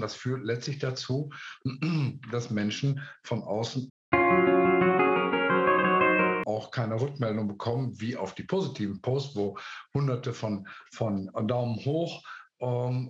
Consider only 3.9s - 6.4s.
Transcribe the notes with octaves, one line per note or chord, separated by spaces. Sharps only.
C#4 F4
F#3
C#4
F#3
F#3 F#4
C#4 G#4
C#4 A#4
C#4 A#4
F#3 C5
D#4 C#5
C5
F#3 C#5
D#4 C5
F#3 A#4